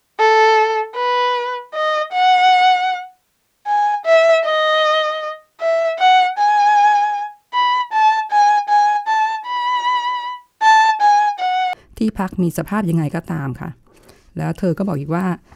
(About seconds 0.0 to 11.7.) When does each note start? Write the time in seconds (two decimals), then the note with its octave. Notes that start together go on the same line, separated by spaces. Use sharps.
0.20 A4
0.97 B4
1.75 D#5
2.13 F#5
3.67 G#5
4.06 E5
4.45 D#5
5.60 E5
5.99 F#5
6.38 G#5
7.54 B5
7.92 A5
8.31 G#5
8.69 G#5
9.08 A5
9.47 B5
10.63 A5
11.01 G#5
11.40 F#5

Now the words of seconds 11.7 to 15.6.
ที่พักมีสภาพยังไงก็ตามค่ะแล้วเธอก็บอกอีกว่า